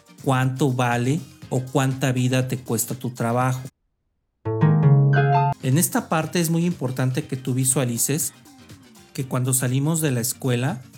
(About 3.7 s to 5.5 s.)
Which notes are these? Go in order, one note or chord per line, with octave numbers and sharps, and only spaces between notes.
A2
D#3 G#3 A#3
C#3
G#4 F5 E6 F#6 G6
F5 A5 D#6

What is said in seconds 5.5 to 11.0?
En esta parte es muy importante que tú visualices que cuando salimos de la escuela